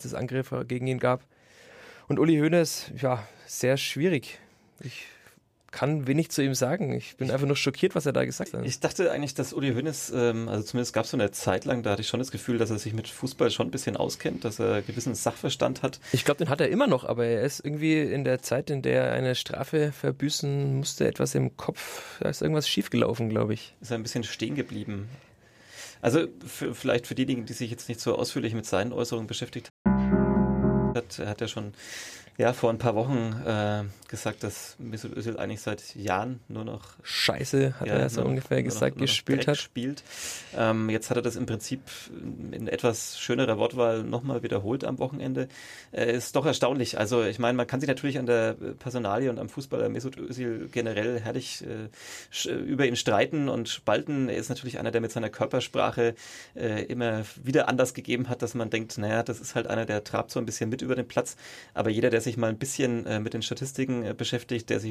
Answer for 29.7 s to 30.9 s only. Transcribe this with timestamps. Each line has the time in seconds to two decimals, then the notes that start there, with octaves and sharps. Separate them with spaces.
29.86 C2
30.11 C3 F3 G#3
30.36 C2
30.62 C3 F3 G#3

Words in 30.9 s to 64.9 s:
hat, er hat ja schon ja, vor ein paar Wochen äh, gesagt, dass Mesut Özil eigentlich seit Jahren nur noch Scheiße, hat ja, er so ungefähr noch, gesagt, noch, gespielt hat. Spielt. Ähm, jetzt hat er das im Prinzip in etwas schönerer Wortwahl nochmal wiederholt am Wochenende. Äh, ist doch erstaunlich. Also ich meine, man kann sich natürlich an der Personalie und am Fußballer Mesut Özil generell herrlich äh, über ihn streiten und spalten. Er ist natürlich einer, der mit seiner Körpersprache äh, wieder anders gegeben hat, dass man denkt, naja, das ist halt einer, der trabt so ein bisschen mit über den Platz. Aber jeder, der sich mal ein bisschen äh, mit den Statistiken äh, beschäftigt, der sich